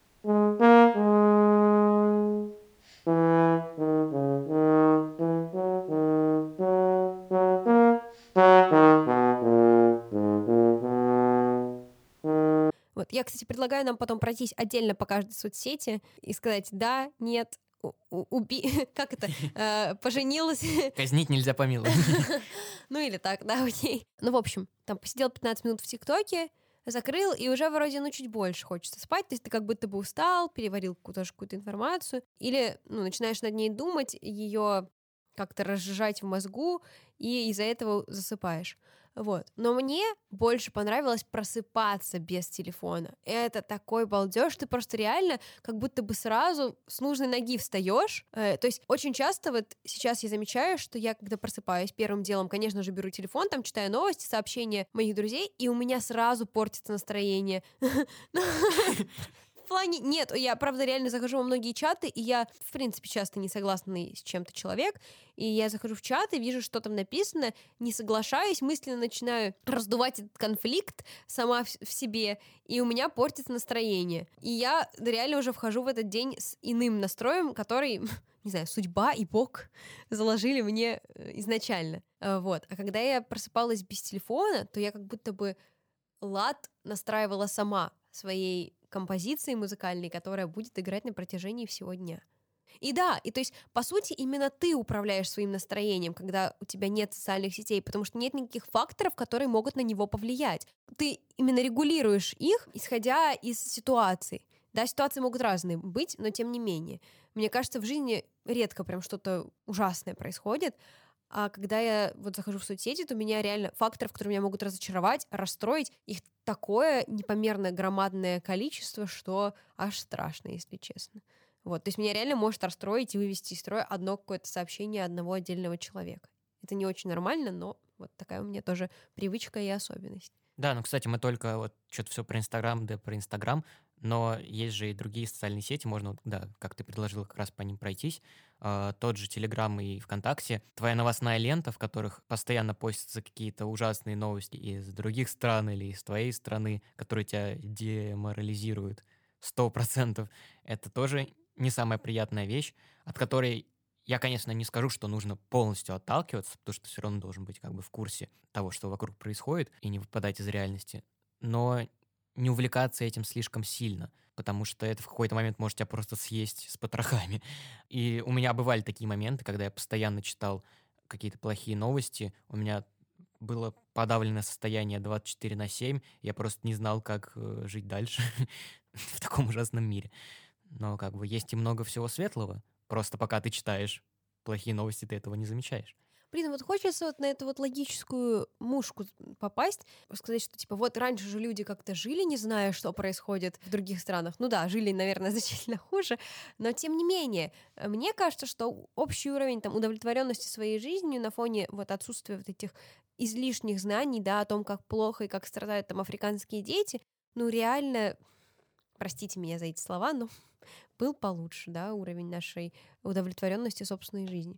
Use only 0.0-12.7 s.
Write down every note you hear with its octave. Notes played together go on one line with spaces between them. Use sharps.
G#3
A#3
G#3
E3
D#3
C#3
D#3
E3
F#3
D#3
F#3
F#3
A#3
F#3
D#3
B2
A#2
G#2
A#2
B2
D#3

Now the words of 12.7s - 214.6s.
Вот. Я, кстати, предлагаю нам потом пройтись отдельно по каждой соцсети и сказать «да», «нет», уби... как это, э, поженилась. Казнить нельзя помиловать. ну или так, да, окей. Ну, в общем, там посидел 15 минут в ТикТоке, закрыл, и уже вроде, ну, чуть больше хочется спать, то есть ты как будто бы устал, переварил какую-то какую-то информацию, или, ну, начинаешь над ней думать, ее как-то разжижать в мозгу, и из-за этого засыпаешь. Вот. Но мне больше понравилось просыпаться без телефона. Это такой балдеж, ты просто реально как будто бы сразу с нужной ноги встаешь. Э, то есть очень часто вот сейчас я замечаю, что я когда просыпаюсь, первым делом, конечно же, беру телефон, там читаю новости, сообщения моих друзей, и у меня сразу портится настроение. плане... Нет, я, правда, реально захожу во многие чаты, и я, в принципе, часто не согласный с чем-то человек, и я захожу в чат и вижу, что там написано, не соглашаюсь, мысленно начинаю раздувать этот конфликт сама в, в себе, и у меня портится настроение. И я реально уже вхожу в этот день с иным настроем, который, не знаю, судьба и Бог заложили мне э, изначально. Э, вот. А когда я просыпалась без телефона, то я как будто бы лад настраивала сама своей композиции музыкальной, которая будет играть на протяжении всего дня. И да, и то есть, по сути, именно ты управляешь своим настроением, когда у тебя нет социальных сетей, потому что нет никаких факторов, которые могут на него повлиять. Ты именно регулируешь их, исходя из ситуации. Да, ситуации могут разные быть, но тем не менее. Мне кажется, в жизни редко прям что-то ужасное происходит, а когда я вот захожу в соцсети, то меня реально факторов, которые меня могут разочаровать, расстроить, их такое непомерное громадное количество, что аж страшно, если честно. Вот, то есть меня реально может расстроить и вывести из строя одно какое-то сообщение одного отдельного человека. Это не очень нормально, но вот такая у меня тоже привычка и особенность. Да, ну, кстати, мы только вот что-то все про Инстаграм, да про Инстаграм, но есть же и другие социальные сети, можно, да, как ты предложил, как раз по ним пройтись. Э, тот же Телеграм и ВКонтакте. Твоя новостная лента, в которых постоянно постятся какие-то ужасные новости из других стран или из твоей страны, которые тебя деморализируют сто процентов, это тоже не самая приятная вещь, от которой я, конечно, не скажу, что нужно полностью отталкиваться, потому что все равно должен быть как бы в курсе того, что вокруг происходит, и не выпадать из реальности. Но не увлекаться этим слишком сильно, потому что это в какой-то момент может тебя просто съесть с потрохами. И у меня бывали такие моменты, когда я постоянно читал какие-то плохие новости, у меня было подавленное состояние 24 на 7, я просто не знал, как э, жить дальше в таком ужасном мире. Но как бы есть и много всего светлого, Просто пока ты читаешь плохие новости, ты этого не замечаешь. Блин, вот хочется вот на эту вот логическую мушку попасть, сказать, что типа вот раньше же люди как-то жили, не зная, что происходит в других странах. Ну да, жили, наверное, значительно хуже, но тем не менее, мне кажется, что общий уровень там удовлетворенности своей жизнью на фоне вот отсутствия вот этих излишних знаний, да, о том, как плохо и как страдают там африканские дети, ну реально простите меня за эти слова, но был получше, да, уровень нашей удовлетворенности собственной жизни.